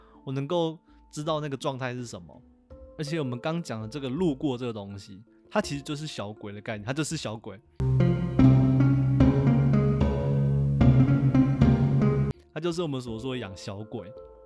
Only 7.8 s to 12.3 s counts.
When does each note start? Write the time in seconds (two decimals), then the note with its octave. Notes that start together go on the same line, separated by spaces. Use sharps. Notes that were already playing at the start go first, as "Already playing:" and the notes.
Already playing: C2 C3
8.00 F3
8.39 C2 C3 C4
8.80 C#4
9.20 C#2 C#3 C4
9.47 A#3
9.73 G#3
10.00 C#2 C#3
10.81 C#2 C3 A#3
10.99 C4
11.08 C#4
11.35 C4
11.61 C#2 C3 A#3
12.01 G#3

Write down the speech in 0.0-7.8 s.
我能够知道那个状态是什么。而且我们刚讲的这个路过这个东西，它其实就是小鬼的概念，它就是小鬼，